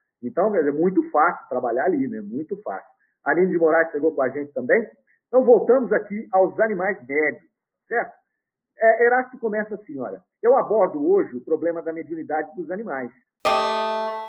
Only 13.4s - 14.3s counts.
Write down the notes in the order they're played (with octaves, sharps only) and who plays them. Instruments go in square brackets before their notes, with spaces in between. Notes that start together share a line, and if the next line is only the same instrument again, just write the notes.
[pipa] A3 G4 D#5